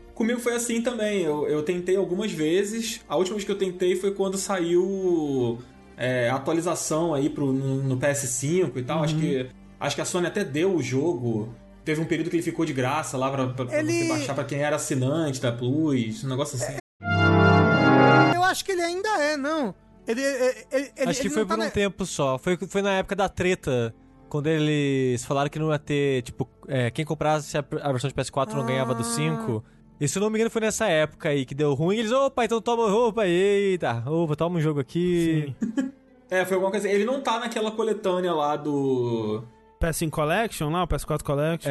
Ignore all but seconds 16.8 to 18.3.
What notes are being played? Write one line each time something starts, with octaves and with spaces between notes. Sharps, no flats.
G2 E3 A3 F5
F5
C3 D#3 G#3 C#4 F5
F5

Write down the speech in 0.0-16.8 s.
Comigo foi assim também. Eu, eu tentei algumas vezes. A última vez que eu tentei foi quando saiu é, a atualização aí pro, no, no PS5 e tal. Acho que acho que a Sony até deu o jogo. Teve um período que ele ficou de graça lá pra, pra, pra Ele- você baixar pra quem era assinante da Plus, um negócio assim.